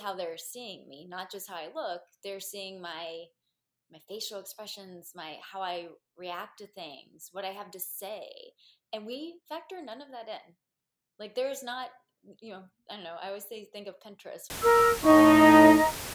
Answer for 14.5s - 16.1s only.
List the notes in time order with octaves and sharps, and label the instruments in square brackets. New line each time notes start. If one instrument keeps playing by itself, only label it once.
[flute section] A#4 E6
[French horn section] A2 D#4 [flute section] D#5 C#6
[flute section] D#5 A#5